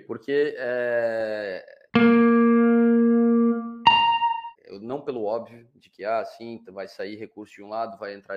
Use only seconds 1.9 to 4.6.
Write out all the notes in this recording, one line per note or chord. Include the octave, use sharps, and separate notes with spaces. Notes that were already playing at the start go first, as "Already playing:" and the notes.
A#3
A#5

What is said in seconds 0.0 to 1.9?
Porque é,